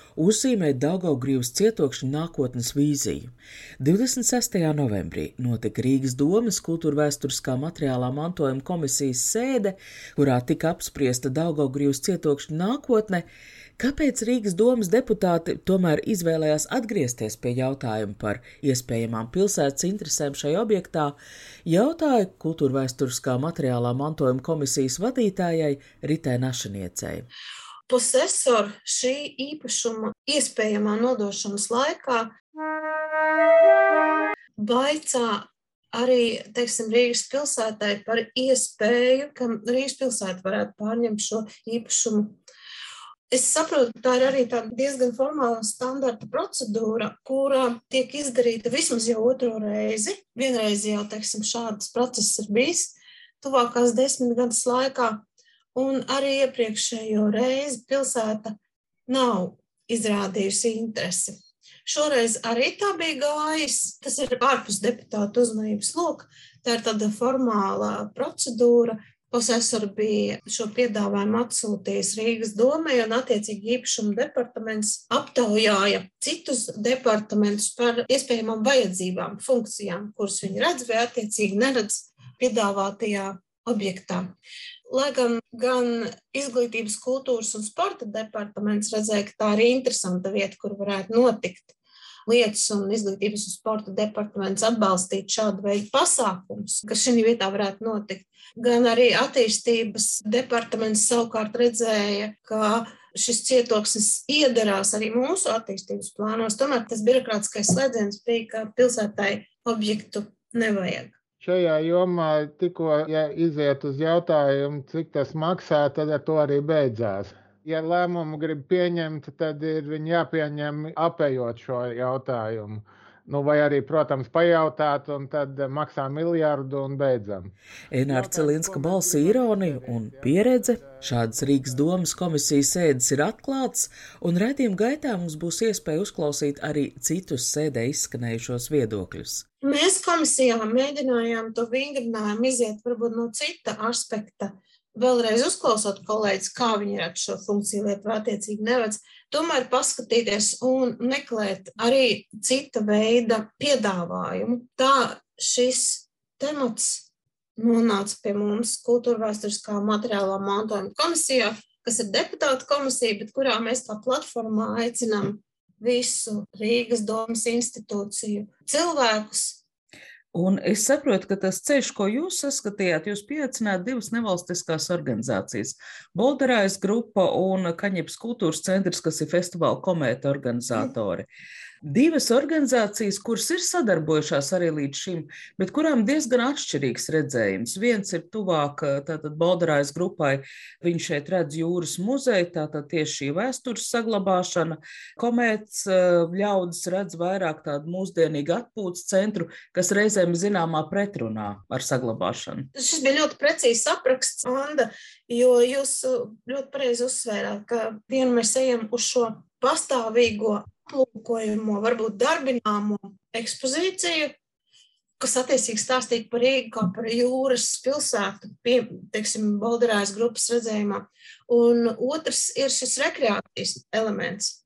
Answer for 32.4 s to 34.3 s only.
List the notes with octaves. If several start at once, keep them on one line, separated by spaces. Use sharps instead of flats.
D#4
D#4
D#4
E5
G4
D#4
G#4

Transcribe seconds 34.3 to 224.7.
baicā arī teiksim, Rīgas pilsētai par iespēju, ka Rīgas pilsēta varētu pārņemt šo īpašumu Es saprotu, tā ir arī diezgan formāla standarta procedūra, kura tiek izdarīta vismaz jau otro reizi. Vienreiz jau teiksim, šāds process ir bijis tuvākās desmit gadus laikā, un arī iepriekšējo reizi pilsēta nav izrādījusi interesi. Šoreiz arī tā bija gājis. Tas ir ārpus deputātu uzmanības loka. Tā ir tāda formāla procedūra, Posesori bija šo piedāvājumu atsūtījis Rīgas domai, un attiecīgi īpašuma departaments aptaujāja citus departamentus par iespējamām vajadzībām, funkcijām, kuras viņi redz vai attiecīgi neredz piedāvātajā objektā. Lai gan, gan izglītības, kultūras un sporta departaments redzēja, ka tā ir interesanta vieta, kur varētu notikt lietas un izglītības un sporta departaments atbalstīt šādu veidu pasākumus, kas šī vietā varētu notikt. Gan arī attīstības departaments savukārt redzēja, ka šis cietoksnis iedarās arī mūsu attīstības plānos. Tomēr tas birokrātiskais slēdziens bija, ka pilsētai objektu nevajag. Šajā jomā tikko ja iziet uz jautājumu, cik tas maksā, tad ar to arī beidzās ja lēmumu grib pieņemt, tad ir viņi jāpieņem apējot šo jautājumu. Nu, vai arī, protams, pajautāt, un tad maksā miljardu un beidzam. Enāra Celinska balsi ironija un pieredze. Šādas Rīgas domas komisijas sēdes ir atklāts, un redzījuma gaitā mums būs iespēja uzklausīt arī citus sēdē izskanējušos viedokļus. Mēs komisijā mēģinājām to vingrinājumu iziet varbūt no cita aspekta vēlreiz uzklausot kolēģis, kā viņi redz šo funkciju vai attiecīgi neredz, tomēr paskatīties un meklēt arī cita veida piedāvājumu. Tā šis temats nonāca pie mums kultūra vēsturiskā materiālā mantojuma komisijā, kas ir deputāta komisija, bet kurā mēs kā platformā aicinām visu Rīgas domas institūciju cilvēkus Un es saprotu, ka tas ceļš, ko jūs saskatījāt, jūs pieaicināt divas nevalstiskās organizācijas- Bolderājas grupa un Kaņepes kultūras centrs, kas ir festivāla komēta organizatori. Divas organizācijas, kuras ir sadarbojušās arī līdz šim, bet kurām diezgan atšķirīgs redzējums. Viens ir tuvāk tātad Baldarājas grupai, viņš šeit redz jūras muzeju, tātad tieši šī vēstures saglabāšana. Komēts ļaudis redz vairāk tādu mūsdienīgu atpūtas centru, kas reizēm zināmā pretrunā ar saglabāšanu. Šis bija ļoti precīzs apraksts, Anda, jo jūs ļoti pareizi uzsvērāt, ka vienu mēs ejam uz šo pastāvīgo aplūkojamo, varbūt darbināmo ekspozīciju, kas attiecīgi stāstīja par Rīgu kā par jūras pilsētu, pie, teiksim, Balderājas grupas redzējumā. Un otrs ir šis rekreācijas elements.